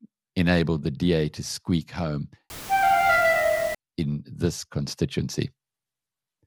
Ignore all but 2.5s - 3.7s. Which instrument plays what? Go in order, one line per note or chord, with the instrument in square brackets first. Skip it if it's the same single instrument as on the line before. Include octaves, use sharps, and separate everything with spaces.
[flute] G5
F5
F5
E5
E5
D#5